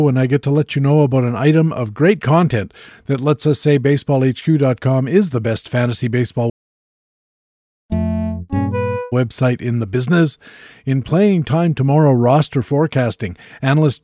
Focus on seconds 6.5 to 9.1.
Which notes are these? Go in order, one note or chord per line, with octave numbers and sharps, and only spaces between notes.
F2 A3
G2 A#2 C#4
B4